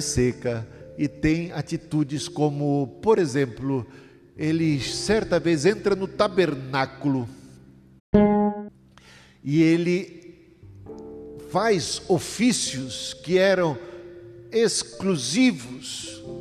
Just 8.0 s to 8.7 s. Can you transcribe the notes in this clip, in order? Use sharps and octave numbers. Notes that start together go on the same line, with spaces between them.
G#3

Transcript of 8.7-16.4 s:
e ele faz ofícios que eram exclusivos